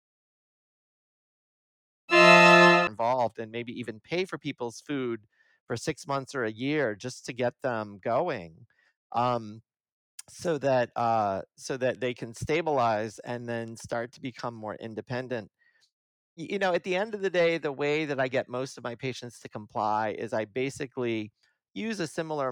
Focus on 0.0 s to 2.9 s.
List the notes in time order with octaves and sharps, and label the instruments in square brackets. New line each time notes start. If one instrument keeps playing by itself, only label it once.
[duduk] F3 [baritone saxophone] F4 [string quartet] D#5 [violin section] E5 E6